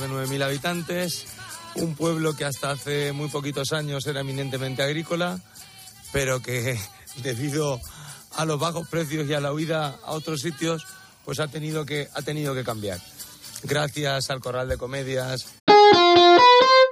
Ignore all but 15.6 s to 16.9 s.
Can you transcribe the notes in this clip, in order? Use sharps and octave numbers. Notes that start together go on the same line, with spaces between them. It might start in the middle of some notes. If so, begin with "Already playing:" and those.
G#4
F4
F4
B4
C5